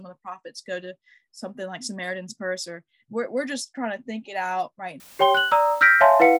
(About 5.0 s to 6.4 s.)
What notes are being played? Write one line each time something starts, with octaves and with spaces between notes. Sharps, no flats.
G4 C#5 G5 C6 G7
F#6 F#7
D5 A#5 D#6 E6
E6 F6 G6 A#6 B6 D7
C#5 E5 F5 G#5 A5 C6
E4 B4 F5 F#5 C#7